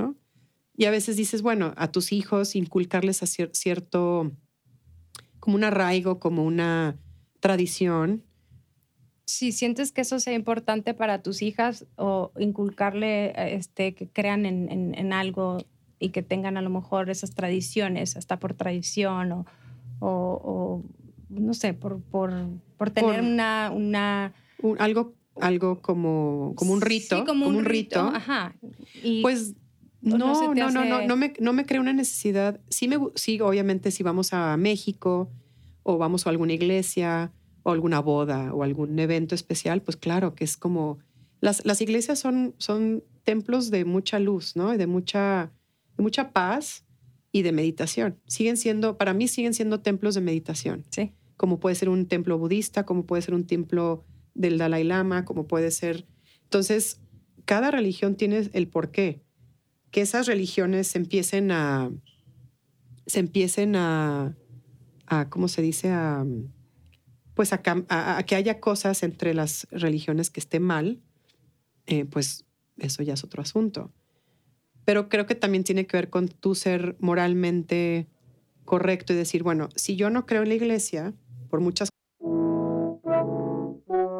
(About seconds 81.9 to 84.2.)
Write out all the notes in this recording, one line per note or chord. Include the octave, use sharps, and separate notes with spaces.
A2 E3 G#3 B3 E4
C#2 C#3 E3 A3 E4
F#3 F#4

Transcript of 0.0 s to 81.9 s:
¿no? Y a veces dices, bueno, a tus hijos inculcarles a cierto como un arraigo, como una tradición. Si sientes que eso sea importante para tus hijas o inculcarle este, que crean en, algo y que tengan a lo mejor esas tradiciones, hasta por tradición o, o, no sé, por, por, por tener una... una algo, algo como, como un rito. como, un, rito. Ajá. pues no, no, no, no, no, me, no me creo una necesidad. Sí, me, sí, obviamente, si vamos a México o vamos a alguna iglesia o alguna boda o algún evento especial, pues claro que es como. Las, las iglesias son, son templos de mucha luz, ¿no? De mucha, de mucha paz y de meditación. Siguen siendo, para mí, siguen siendo templos de meditación. Sí. Como puede ser un templo budista, como puede ser un templo del Dalai Lama, como puede ser. Entonces, cada religión tiene el porqué que esas religiones se empiecen a, se empiecen a, a ¿cómo se dice? A, pues a, que haya cosas entre las religiones que esté mal, eh, pues eso ya es otro asunto. Pero creo que también tiene que ver con tu ser moralmente correcto y decir, bueno, si yo no creo en la iglesia, por muchas